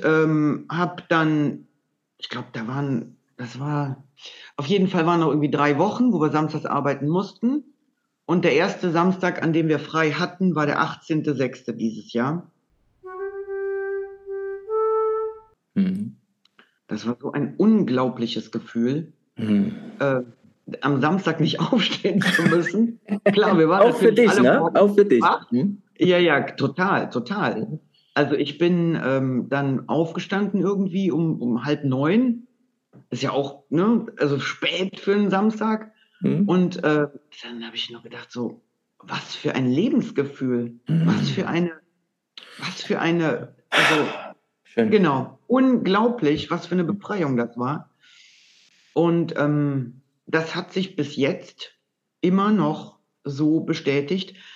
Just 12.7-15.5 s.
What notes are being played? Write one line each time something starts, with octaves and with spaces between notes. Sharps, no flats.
F#4
G4
G4
G4
G4
A4